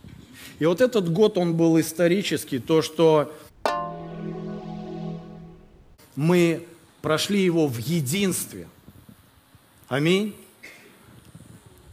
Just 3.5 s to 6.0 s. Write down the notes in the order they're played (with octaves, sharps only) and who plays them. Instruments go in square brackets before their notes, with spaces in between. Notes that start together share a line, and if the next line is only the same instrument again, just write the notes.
[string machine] E3 G#3 F#4 [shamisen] D4 F4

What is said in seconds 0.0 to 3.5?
и вот этот год, он был исторический, то, что